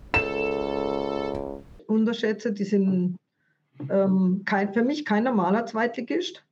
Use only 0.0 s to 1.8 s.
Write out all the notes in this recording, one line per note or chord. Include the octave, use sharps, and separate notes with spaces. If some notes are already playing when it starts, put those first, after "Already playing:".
C#2 A4 E7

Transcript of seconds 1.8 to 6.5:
unterschätzen. Die sind ähm, kein, für mich kein normaler Zweitligist.